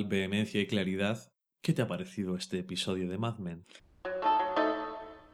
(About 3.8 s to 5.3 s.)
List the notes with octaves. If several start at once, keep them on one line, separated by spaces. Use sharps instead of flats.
F#3
A3 D#4 A4
F#3
A3 D#4 A4